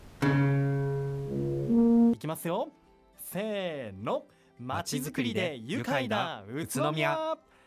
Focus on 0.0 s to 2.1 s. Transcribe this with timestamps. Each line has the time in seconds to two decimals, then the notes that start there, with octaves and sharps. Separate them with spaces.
0.22 C#3
1.27 C#2
1.68 A#3